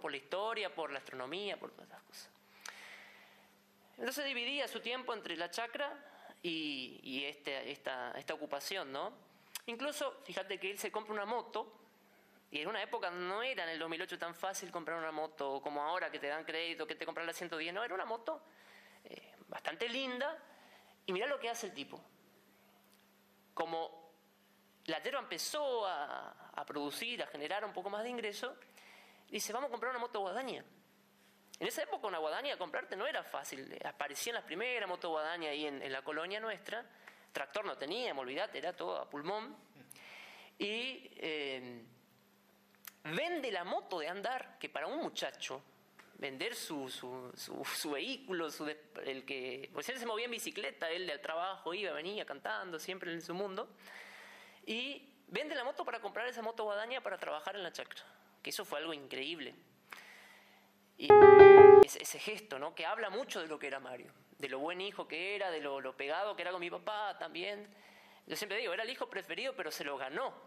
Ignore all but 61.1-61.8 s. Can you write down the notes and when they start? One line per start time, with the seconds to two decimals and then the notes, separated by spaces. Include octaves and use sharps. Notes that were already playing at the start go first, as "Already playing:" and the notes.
Already playing: G#4
61.21 G4
61.39 G4
61.57 G#4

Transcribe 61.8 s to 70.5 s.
ese, ese, gesto, ¿no? Que habla mucho de lo que era Mario, de lo buen hijo que era, de lo, lo pegado que era con mi papá también. Yo siempre digo, era el hijo preferido, pero se lo ganó,